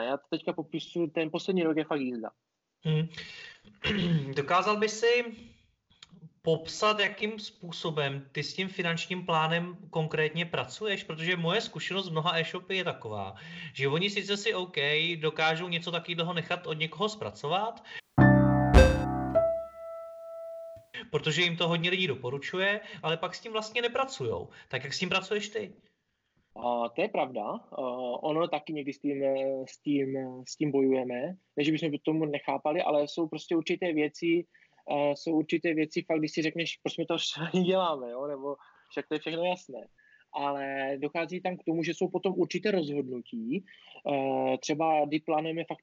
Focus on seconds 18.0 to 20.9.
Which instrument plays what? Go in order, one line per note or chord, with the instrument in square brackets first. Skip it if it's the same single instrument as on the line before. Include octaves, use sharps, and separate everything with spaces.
[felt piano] C2 D4 A6
[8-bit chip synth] A1 D#2 C5
[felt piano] E5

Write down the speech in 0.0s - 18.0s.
Já teďka popisuju, ten poslední rok je fakt jízda. Hmm. Dokázal by si popsat, jakým způsobem ty s tím finančním plánem konkrétně pracuješ, protože moje zkušenost z mnoha e-shopy je taková, že oni sice si OK, dokážou něco takového nechat od někoho zpracovat,